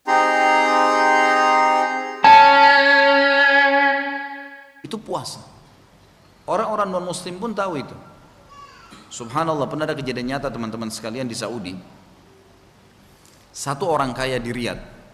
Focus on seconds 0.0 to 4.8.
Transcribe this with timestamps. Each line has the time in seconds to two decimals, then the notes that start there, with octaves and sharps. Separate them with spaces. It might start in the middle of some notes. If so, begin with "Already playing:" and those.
0.08 C4 D#4 G4 G#4 A#5 C6
2.24 C#4 A5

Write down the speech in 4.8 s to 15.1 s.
Itu puasa. Orang-orang non muslim pun tahu itu. Subhanallah pernah ada kejadian nyata teman-teman sekalian di Saudi. Satu orang kaya di Riyadh.